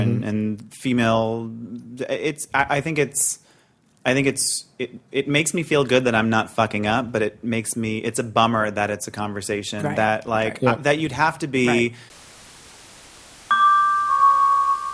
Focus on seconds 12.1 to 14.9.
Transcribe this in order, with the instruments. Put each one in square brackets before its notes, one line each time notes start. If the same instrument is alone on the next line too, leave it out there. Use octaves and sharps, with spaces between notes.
[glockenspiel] D6 G6
[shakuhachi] C#6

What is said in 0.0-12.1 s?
and and female. It's I, I think it's. I think it's it, it makes me feel good that I'm not fucking up, but it makes me it's a bummer that it's a conversation Right. that like Yeah. uh, that you'd have to be Right.